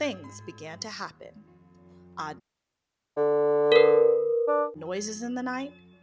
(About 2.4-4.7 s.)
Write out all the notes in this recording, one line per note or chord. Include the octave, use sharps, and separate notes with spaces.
D3
A#4 B4
D4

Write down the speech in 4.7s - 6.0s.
noises in the night,